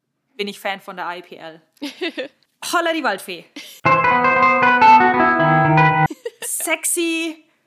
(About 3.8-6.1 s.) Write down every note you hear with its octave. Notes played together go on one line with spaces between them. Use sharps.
E3 C5
B4
B3
C5
B3
C5
B3 B4
A4
B3
F#4
B3
E4
D#3 E4
D#3
B4
D#3